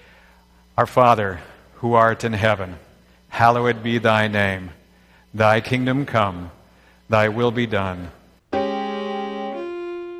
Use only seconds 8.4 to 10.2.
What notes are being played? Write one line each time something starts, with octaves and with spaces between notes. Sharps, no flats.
G#3 C#4 G4
F4